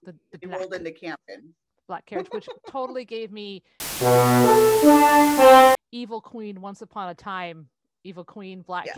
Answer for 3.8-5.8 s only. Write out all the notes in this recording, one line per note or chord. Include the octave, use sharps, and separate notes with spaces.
B2
A4
D4
C4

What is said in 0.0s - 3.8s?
The the he black, rolled into camp in. black carriage, which totally gave me